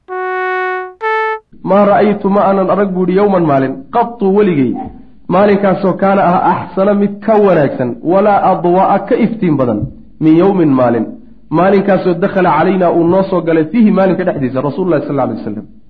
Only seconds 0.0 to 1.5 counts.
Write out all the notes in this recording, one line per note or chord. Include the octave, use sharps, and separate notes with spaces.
F#4
A4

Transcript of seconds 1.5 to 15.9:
maa ra'aytu ma aanan arag buu yihi yowman maalin qatu weligey maalinkaasoo kaana ah axsana mid ka wanaagsan walaa adwa'a ka iftiin badan min yowmin maalin maalinkaasoo dakhala calaynaa uu noo soo galay fiihi maalinka dhexdiisa rasuululahi sal alay wasalam